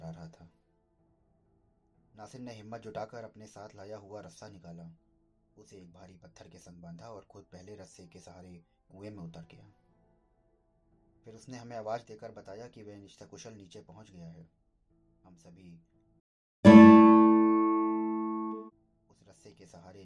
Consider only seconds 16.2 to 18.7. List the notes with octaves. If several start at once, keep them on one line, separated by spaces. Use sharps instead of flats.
A3 E4 D5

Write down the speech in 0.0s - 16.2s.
आ रहा था। नासिर ने हिम्मत जुटाकर अपने साथ लाया हुआ रस्सा निकाला। उसे एक भारी पत्थर के संग बांधा और खुद पहले रस्से के सहारे कुएँ में उतर गया। फिर उसने हमें आवाज़ देकर बताया कि वह निश्चकुशल नीचे पहुँच गया है। हम सभी